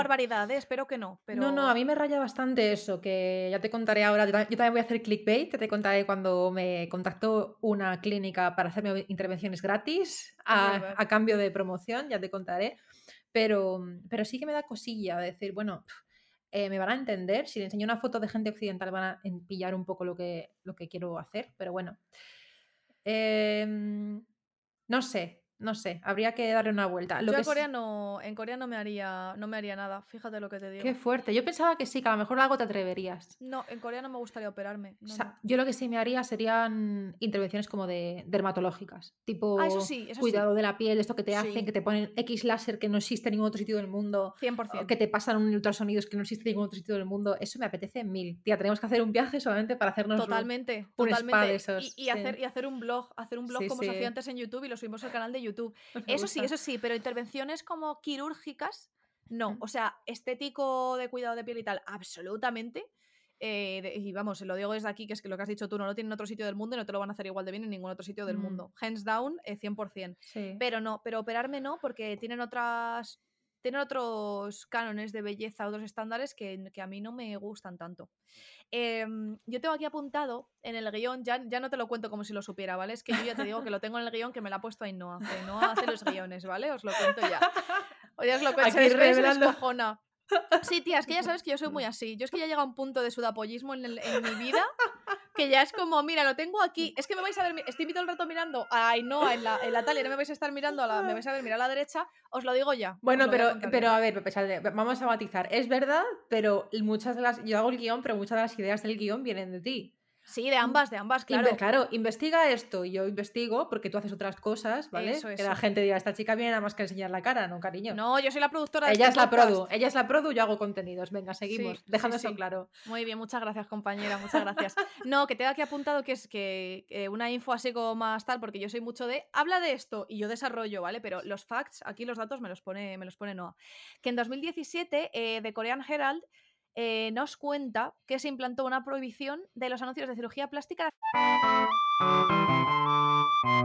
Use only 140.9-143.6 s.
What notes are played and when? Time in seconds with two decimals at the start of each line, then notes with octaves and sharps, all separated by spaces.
141.03 A5
141.14 B3 D4 B5
141.43 A3 C4
141.71 D6
142.00 D3 F#3
142.29 E3 G3 C6
142.48 C3 E3
142.67 D3
142.86 D6
143.44 B2 C6